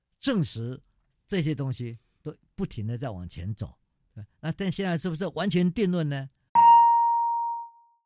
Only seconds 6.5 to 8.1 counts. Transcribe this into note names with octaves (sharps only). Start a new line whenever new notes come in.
A#5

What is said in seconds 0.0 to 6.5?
证实这些东西都不停的在往前走，那但现在是不是完全定论呢？